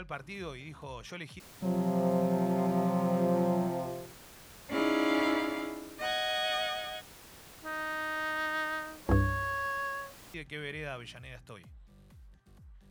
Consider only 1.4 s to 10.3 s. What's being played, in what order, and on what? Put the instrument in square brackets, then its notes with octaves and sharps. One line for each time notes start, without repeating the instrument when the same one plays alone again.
[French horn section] C3 F3 [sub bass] F#3
[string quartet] C#4 D#4 E4 G#4 D5 F5
D#5 F#5 G#6
[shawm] D#4
[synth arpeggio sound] C2 G2 [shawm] C#5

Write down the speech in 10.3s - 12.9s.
de qué vereda Avellaneda estoy.